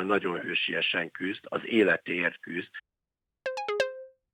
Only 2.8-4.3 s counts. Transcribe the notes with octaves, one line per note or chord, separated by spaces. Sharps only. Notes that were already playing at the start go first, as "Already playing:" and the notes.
C5
G#5
G#4
C5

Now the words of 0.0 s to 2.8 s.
nagyon hősiesen küzd, az életéért küzd,